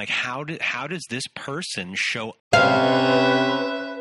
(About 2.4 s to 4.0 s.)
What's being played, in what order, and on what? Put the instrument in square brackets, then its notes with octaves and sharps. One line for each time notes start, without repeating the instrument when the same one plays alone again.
[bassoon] C3 [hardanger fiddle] C#4 E5 [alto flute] B4 [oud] F5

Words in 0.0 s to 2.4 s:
like, how did how does this person show